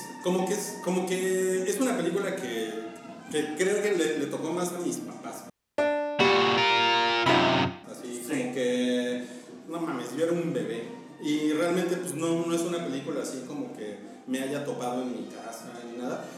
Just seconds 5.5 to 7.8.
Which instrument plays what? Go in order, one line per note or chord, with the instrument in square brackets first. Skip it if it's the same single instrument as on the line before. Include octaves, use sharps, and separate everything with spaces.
[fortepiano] D4
[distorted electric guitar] A#2 F#4 [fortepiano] G3
[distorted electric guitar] F4 A#4
[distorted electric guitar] F#2 C3 [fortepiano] D#4 F4 B5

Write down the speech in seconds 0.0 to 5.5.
Como que es, como que es una película que, que creo que le, le tocó más a mis papás.